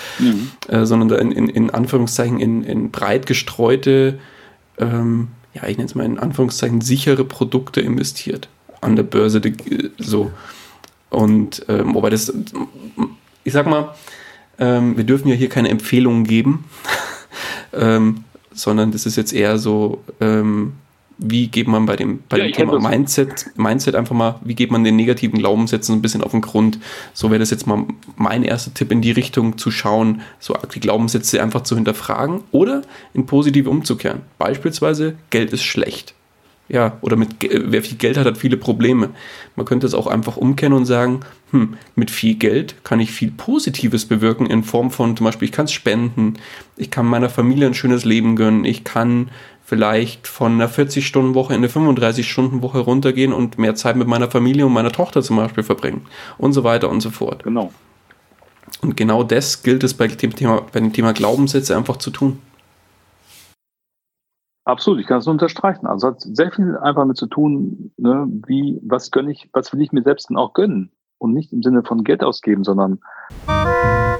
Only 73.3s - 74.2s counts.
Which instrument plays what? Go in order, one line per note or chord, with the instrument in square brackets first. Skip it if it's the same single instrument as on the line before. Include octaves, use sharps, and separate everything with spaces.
[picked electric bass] D2 G2 [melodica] D#4 D6
[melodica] F4 [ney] B4
[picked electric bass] E1 B1 A2